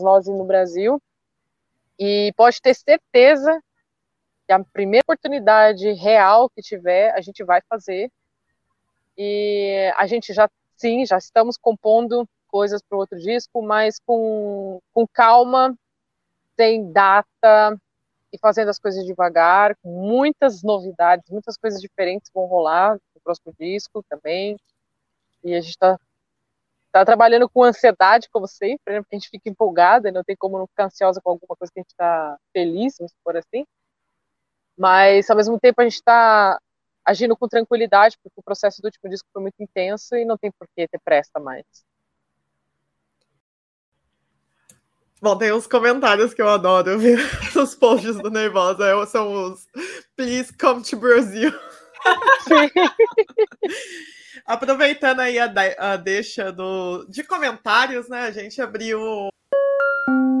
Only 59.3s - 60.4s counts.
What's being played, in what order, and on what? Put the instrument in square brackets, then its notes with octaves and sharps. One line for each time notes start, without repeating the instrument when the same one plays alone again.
[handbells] C#5
F6
C4